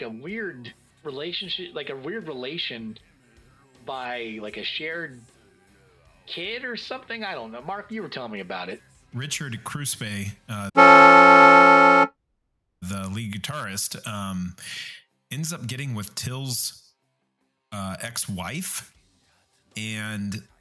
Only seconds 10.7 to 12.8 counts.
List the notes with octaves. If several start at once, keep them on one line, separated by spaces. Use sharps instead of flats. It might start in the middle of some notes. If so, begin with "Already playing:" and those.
F3 C#4 A4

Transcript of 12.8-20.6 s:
the lead guitarist, um, ends up getting with Till's uh, ex-wife and